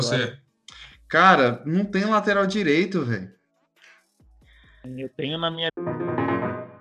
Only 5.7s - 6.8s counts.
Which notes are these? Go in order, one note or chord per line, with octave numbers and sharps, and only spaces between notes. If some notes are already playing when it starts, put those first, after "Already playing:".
F3
B2 D#3
F3
B2 D#3
A#2 C#3
F#2 A#2
G#2 B2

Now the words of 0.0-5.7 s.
Você. Cara, não tem lateral direito, velho. Eu tenho na minha